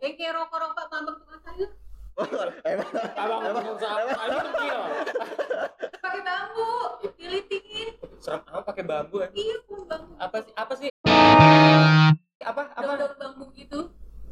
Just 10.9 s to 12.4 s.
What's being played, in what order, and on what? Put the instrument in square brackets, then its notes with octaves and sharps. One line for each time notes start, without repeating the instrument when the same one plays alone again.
[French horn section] C#3 E3 D#4 [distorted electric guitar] B3 A4
[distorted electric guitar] D#3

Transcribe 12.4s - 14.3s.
Apa? Apa? Daun-daun bambu gitu.